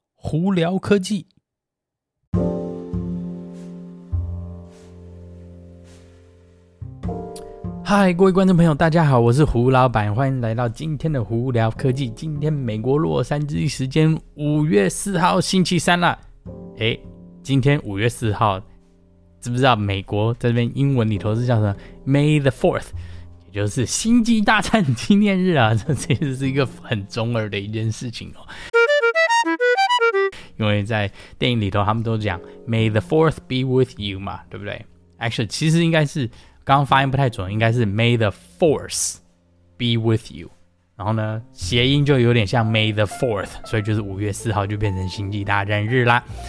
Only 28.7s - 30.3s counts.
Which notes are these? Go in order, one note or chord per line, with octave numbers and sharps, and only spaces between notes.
A#4
D5
A#4
E5
A#5
E4
B4
G5
B5
A#4
G4